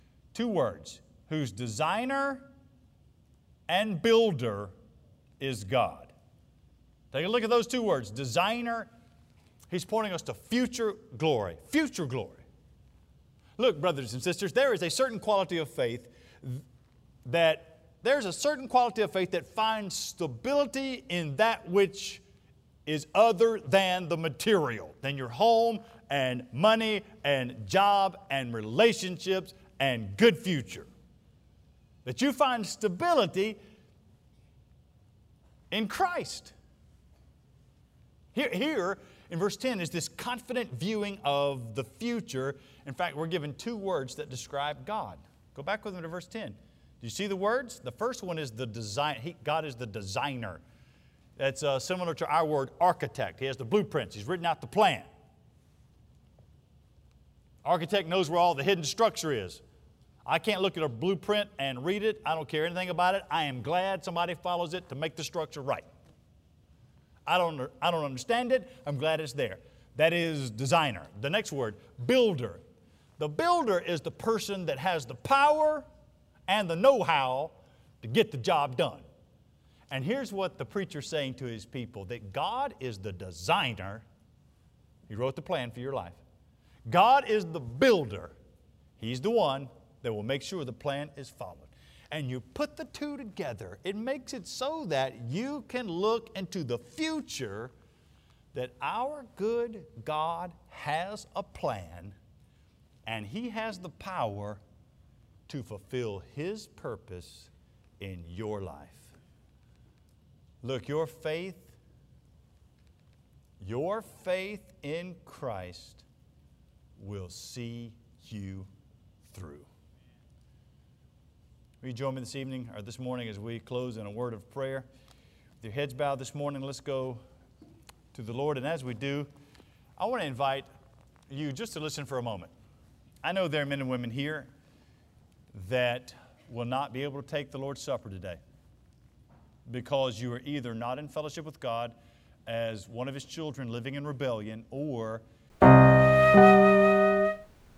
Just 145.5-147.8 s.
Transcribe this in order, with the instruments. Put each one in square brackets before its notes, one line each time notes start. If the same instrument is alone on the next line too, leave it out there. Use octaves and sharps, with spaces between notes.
[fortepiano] C2 [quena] D#5
[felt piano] G3 F#5